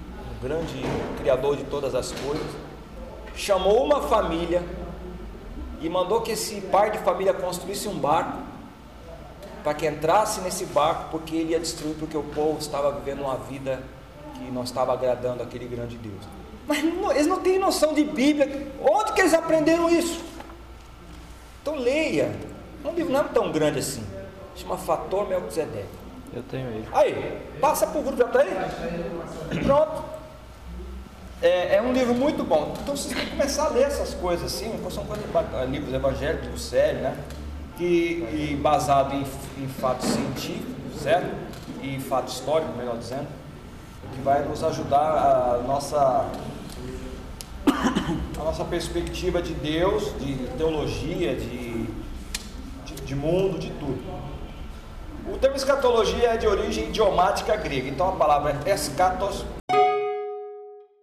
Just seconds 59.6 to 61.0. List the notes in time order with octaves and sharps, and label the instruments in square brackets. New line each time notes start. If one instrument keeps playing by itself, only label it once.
[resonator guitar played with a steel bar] G#4 F#5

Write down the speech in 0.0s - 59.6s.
um grande Criador de todas as coisas, chamou uma família e mandou que esse pai de família construísse um barco para que entrasse nesse barco, porque ele ia destruir, porque o povo estava vivendo uma vida que não estava agradando aquele grande Deus. Mas não, eles não têm noção de Bíblia. Onde que eles aprenderam isso? Então leia. Um livro não é tão grande assim. Chama Fator Melquisedeque. Eu tenho ele. Aí, passa para o grupo, já está aí? Pronto. É, é, um livro muito bom. Então vocês têm que começar a ler essas coisas assim, são coisas, livros evangélicos, sérios, né? Que, e baseado em, em fatos científicos, certo? E fato histórico, melhor dizendo, que vai nos ajudar a nossa a nossa perspectiva de Deus, de teologia, de, de, de mundo, de tudo. O termo escatologia é de origem idiomática grega, então a palavra escatos